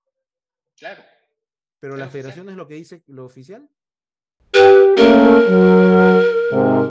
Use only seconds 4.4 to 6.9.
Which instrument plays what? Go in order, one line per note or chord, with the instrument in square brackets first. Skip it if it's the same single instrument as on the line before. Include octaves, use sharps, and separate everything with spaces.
[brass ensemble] G4 [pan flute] B4
[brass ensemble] A3 A#3 C#4 [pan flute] A#4
[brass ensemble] F#3
G#2 C3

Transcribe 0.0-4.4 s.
Claro. Pero la federación es lo que dice lo oficial.